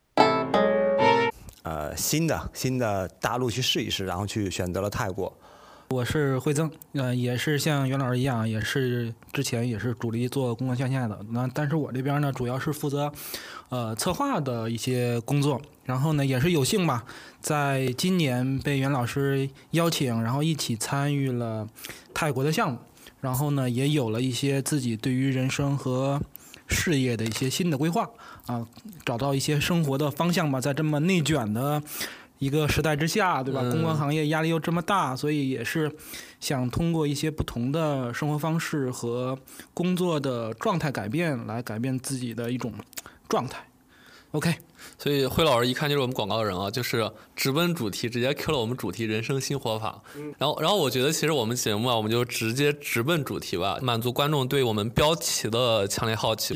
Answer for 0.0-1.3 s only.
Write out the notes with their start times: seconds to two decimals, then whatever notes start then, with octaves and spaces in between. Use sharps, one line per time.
0.17 A1 C3 E4 A4
0.54 B1 G#3 A4 C#5
0.98 A2 C3 A4 A#4 A5 B5